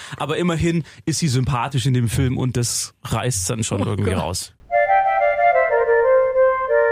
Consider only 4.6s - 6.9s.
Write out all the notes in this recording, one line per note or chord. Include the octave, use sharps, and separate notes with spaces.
D5 F5
E5 G5
E5 G5
D5 F5
D5 F5
C5 E5
A#4 D5
C5
A#4 D5
C5
C5
A#4 D5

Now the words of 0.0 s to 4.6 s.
aber immerhin ist sie sympathisch in dem Film und das reißt dann schon irgendwie raus.